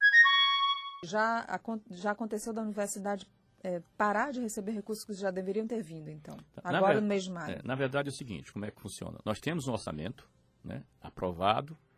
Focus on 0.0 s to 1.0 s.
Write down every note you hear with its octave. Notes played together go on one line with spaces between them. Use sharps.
G#6
A#6
C#6